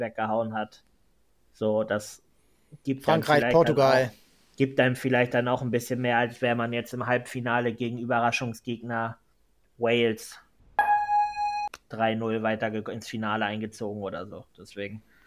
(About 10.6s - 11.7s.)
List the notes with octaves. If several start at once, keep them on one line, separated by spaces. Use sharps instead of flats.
G#5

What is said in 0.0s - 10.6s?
weggehauen hat. So, das gibt Frankreich, Portugal. Auch, gibt einem vielleicht dann auch ein bisschen mehr, als wäre man jetzt im Halbfinale gegen Überraschungsgegner Wales